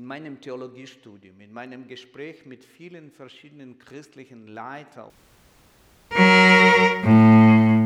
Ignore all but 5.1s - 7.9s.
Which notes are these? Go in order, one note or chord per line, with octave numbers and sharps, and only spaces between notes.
F#3 A#4
A2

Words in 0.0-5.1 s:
meinem Theologiestudium, in meinem Gespräch mit vielen verschiedenen christlichen Leitern